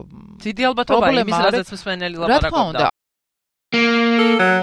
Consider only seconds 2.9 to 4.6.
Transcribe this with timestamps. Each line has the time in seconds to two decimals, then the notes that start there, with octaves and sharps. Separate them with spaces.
3.74 A#3
4.18 A4
4.39 F#3